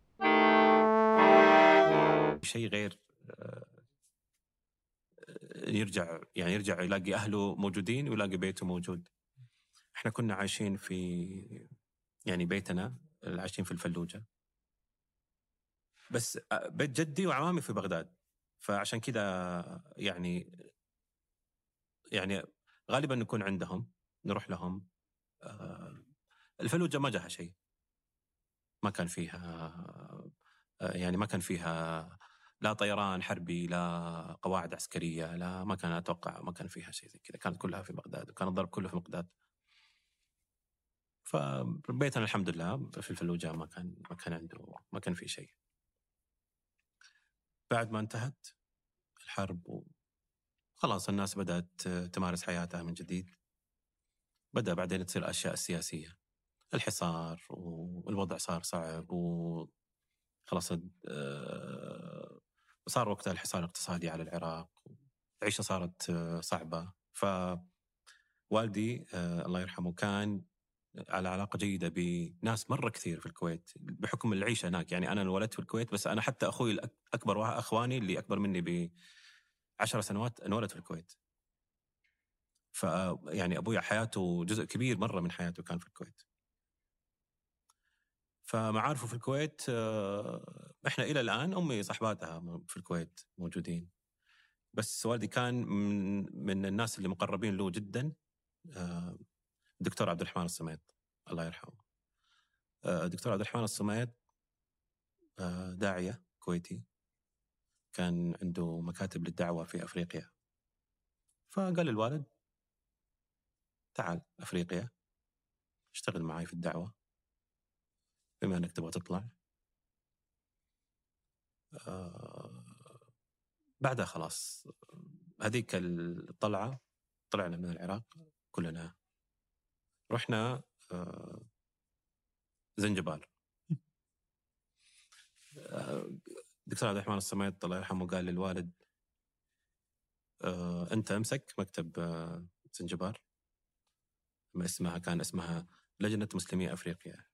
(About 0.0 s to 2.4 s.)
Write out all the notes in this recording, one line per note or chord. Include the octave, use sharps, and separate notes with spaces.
A2 D#3 A3 G4
D#3 G3 G4 E5
D2 D#3